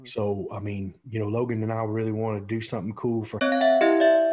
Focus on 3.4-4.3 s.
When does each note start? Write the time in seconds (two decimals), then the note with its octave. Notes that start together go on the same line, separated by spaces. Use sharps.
3.41 C4 C#5 D#5
3.52 F5
3.61 E5 F#5
3.81 E4 G4 D#5 F5
4.00 D5 E5